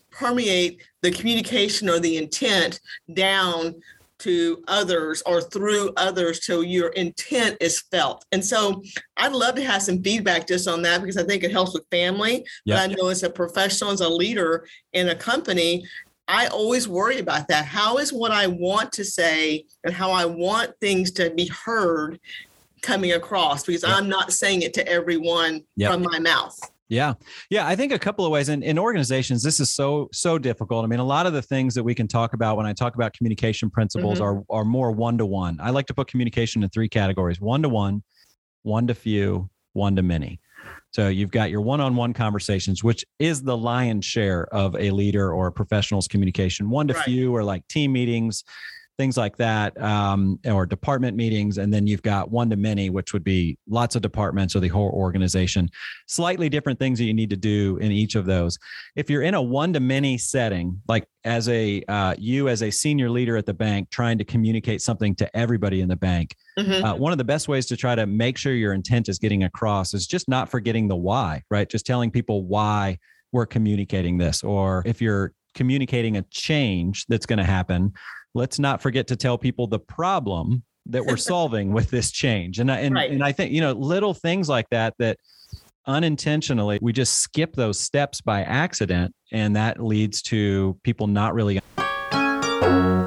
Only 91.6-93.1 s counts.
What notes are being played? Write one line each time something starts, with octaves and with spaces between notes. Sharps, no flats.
G4 C#5
A3 C#4 G#5
A#4 D6
F#2 F#4 C#5 E5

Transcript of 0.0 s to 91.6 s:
permeate the communication or the intent down to others or through others till your intent is felt. And so I'd love to have some feedback just on that because I think it helps with family. But I know as a professional, as a leader in a company, I always worry about that. How is what I want to say and how I want things to be heard coming across because. I'm not saying it to everyone from my mouth. Yeah. Yeah. I think a couple of ways in, in organizations, this is so, so difficult. I mean, a lot of the things that we can talk about when I talk about communication principles mm-hmm. are, are more one to one. I like to put communication in three categories one to one, one to few, one to many. So you've got your one on one conversations, which is the lion's share of a leader or a professional's communication. One to Right. few are like team meetings, things like that, um, or department meetings. And then you've got one to many, which would be lots of departments or the whole organization slightly different things that you need to do in each of those. If you're in a one to many setting, like as a uh, you as a senior leader at the bank trying to communicate something to everybody in the bank, Mhm. uh, one of the best ways to try to make sure your intent is getting across is just not forgetting the why, right? Just telling people why we're communicating this. Or if you're communicating a change that's going to happen, let's not forget to tell people the problem that we're solving with this change. And I, and, right. and I think, you know, little things like that, that unintentionally we just skip those steps by accident and that leads to people not really